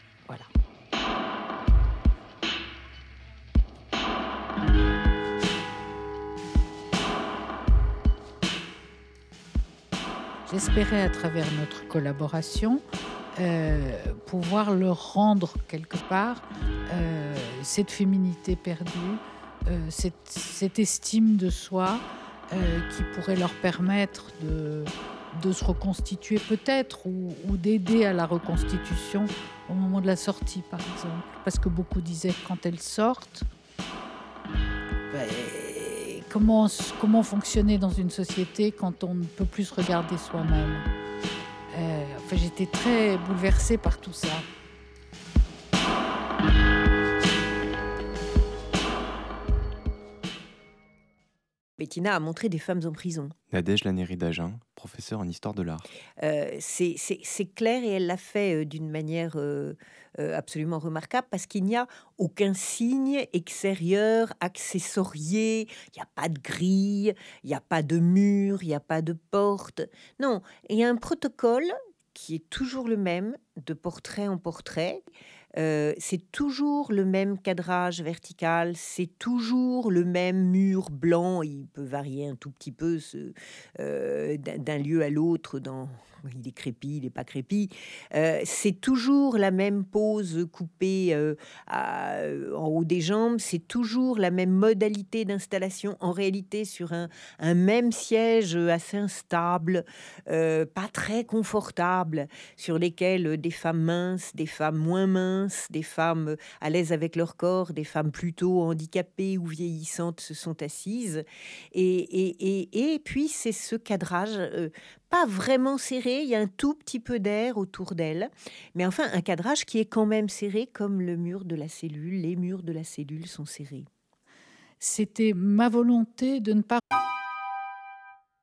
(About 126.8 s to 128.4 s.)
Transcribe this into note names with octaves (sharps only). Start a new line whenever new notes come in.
G5 B5 D#6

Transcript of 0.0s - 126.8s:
Voilà. J'espérais à travers notre collaboration euh, pouvoir leur rendre quelque part euh, cette féminité perdue, euh, cette, estime de soi, euh, qui pourrait leur permettre de, se reconstituer peut-être ou, d'aider à la reconstitution au moment de la sortie, par exemple. Parce que beaucoup disaient que quand elles sortent, ben, comment, comment fonctionner dans une société quand on ne peut plus se regarder soi-même? Euh, enfin, J'étais très bouleversée par tout ça. Bettina a montré des femmes en prison. Nadège Lanéry d'Agen, professeure en histoire de l'art. Euh, c'est clair et elle l'a fait euh, d'une manière euh, absolument remarquable parce qu'il n'y a aucun signe extérieur, accessorié, il n'y a pas de grille, il n'y a pas de mur, il n'y a pas de porte. Non, il y a un protocole qui est toujours le même, de portrait en portrait. Euh, c'est toujours le même cadrage vertical, c'est toujours le même mur blanc. Il peut varier un tout petit peu euh, d'un lieu à l'autre. Dans, il est crépi, il n'est pas crépi. Euh, c'est toujours la même pose coupée en haut des jambes. C'est toujours la même modalité d'installation. En réalité, sur un, un, même siège assez instable, pas très confortable, sur lesquels des femmes minces, des femmes moins minces, des femmes à l'aise avec leur corps, des femmes plutôt handicapées ou vieillissantes se sont assises. Et, et, puis c'est ce cadrage euh, pas vraiment serré, il y a un tout petit peu d'air autour d'elle, mais enfin un cadrage qui est quand même serré comme le mur de la cellule, les murs de la cellule sont serrés. C'était ma volonté de ne pas